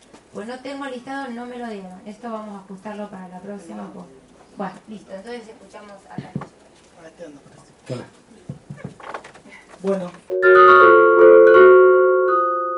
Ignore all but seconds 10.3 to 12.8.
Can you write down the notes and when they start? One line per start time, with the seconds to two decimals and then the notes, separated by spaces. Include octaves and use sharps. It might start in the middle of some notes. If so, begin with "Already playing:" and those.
Already playing: F#4 A#4 C#5
10.43 F#4 A#4 C#5 F6 A6
10.55 D#6 F#6
10.68 C#6 F6
10.80 F4 A4 C5 C#6 F6
11.17 F4 A4 C5
11.47 F#6
11.54 F#4 C5 C#6 F6
11.90 F#4 C5
12.28 F4 C5 D#6 F#6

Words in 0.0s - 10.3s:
Pues no tengo listado, no me lo digan. Esto vamos a ajustarlo para la próxima. pues. Bueno, listo. Entonces escuchamos acá. Bueno,